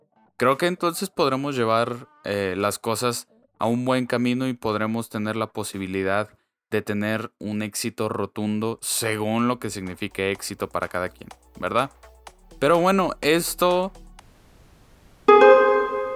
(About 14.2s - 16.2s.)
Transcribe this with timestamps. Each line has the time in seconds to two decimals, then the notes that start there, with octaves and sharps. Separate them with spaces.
15.28 G#4
15.41 C5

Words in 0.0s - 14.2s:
creo que entonces podremos llevar eh, las cosas a un buen camino y podremos tener la posibilidad de tener un éxito rotundo según lo que signifique éxito para cada quien, ¿verdad? Pero bueno, esto